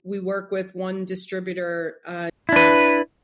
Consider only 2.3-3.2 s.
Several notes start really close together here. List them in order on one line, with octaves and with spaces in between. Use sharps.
E4 D4 B4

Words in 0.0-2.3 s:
we work with one distributor, uh,